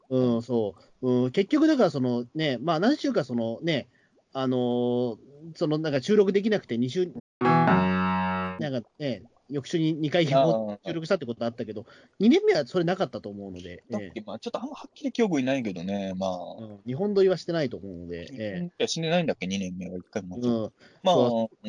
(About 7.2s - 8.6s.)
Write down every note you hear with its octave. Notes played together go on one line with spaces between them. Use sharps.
B2 E3
F#2